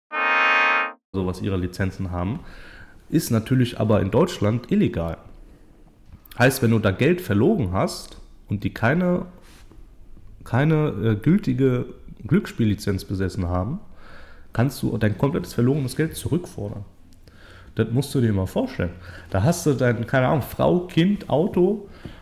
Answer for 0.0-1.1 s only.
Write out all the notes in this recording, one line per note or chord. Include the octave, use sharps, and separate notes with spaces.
A#3 C4 C#4 D#4 A4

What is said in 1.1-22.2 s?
sowas ihre Lizenzen haben. Ist natürlich aber in Deutschland illegal. Heißt, wenn du da Geld verloren hast und die keine, keine äh, gültige Glücksspiellizenz besessen haben, kannst du dein komplettes verlorenes Geld zurückfordern. Das musst du dir mal vorstellen. Da hast du dein, keine Ahnung, Frau, Kind, Auto,